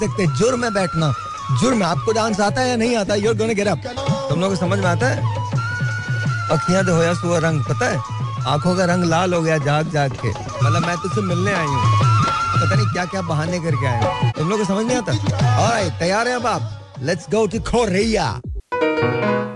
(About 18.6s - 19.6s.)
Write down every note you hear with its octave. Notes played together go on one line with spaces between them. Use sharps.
B4
D#4 A#4
B2 A#4
A#4
G#3
B4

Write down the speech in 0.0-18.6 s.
सकते, जुर्म है बैठना। जुर्म आपको डांस आता है या नहीं आता यूर गोना गेट अप तुम लोगों को समझ में आता है? अखियाँ तो होया सुअर रंग पता है? आँखों का रंग लाल हो गया जाग जाग के। मतलब मैं तुझसे मिलने आई हूँ। पता नहीं क्या क्या बहाने करके आए तुम लोग को समझ नहीं आता? और तैयार है अब आप। Let's go to Korea